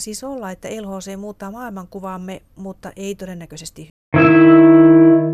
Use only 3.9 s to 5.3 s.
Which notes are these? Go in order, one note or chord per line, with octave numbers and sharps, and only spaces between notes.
D#3 E4 E6